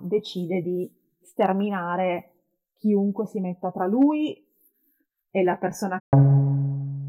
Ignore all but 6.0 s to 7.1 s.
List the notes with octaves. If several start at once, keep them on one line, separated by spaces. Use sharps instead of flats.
C#3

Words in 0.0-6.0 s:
decide di sterminare chiunque si metta tra lui e la persona